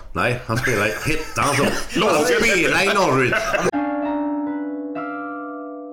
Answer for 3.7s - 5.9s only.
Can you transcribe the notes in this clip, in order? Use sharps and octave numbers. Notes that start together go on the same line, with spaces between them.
C#4 D4 D5 F5 G5 G#5
E5 A#5
B4
E5 F5 D6 E6 F6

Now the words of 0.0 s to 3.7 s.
Nej, han spelar i... Hette han så? Han spelar i Norwich.